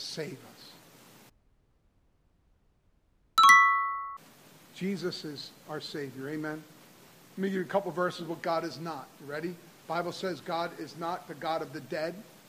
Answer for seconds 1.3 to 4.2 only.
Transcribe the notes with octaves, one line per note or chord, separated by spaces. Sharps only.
E6
C#6
B6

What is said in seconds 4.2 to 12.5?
Jesus is our Savior. Amen. Let me give you a couple verses what God is not. You ready? Bible says God is not the God of the dead,